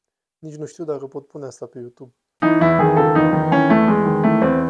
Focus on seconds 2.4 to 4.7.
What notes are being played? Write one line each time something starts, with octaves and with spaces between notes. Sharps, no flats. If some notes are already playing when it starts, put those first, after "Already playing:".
E3 D#4
E2 E4
D#3 G#4
C#2 A4
E2 D#4
D#3
E3 C#4
E2 A3
E2 G#3
D#3
E3 A3
E2 C4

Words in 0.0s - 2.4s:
Nici nu știu dacă pot pune asta pe YouTube.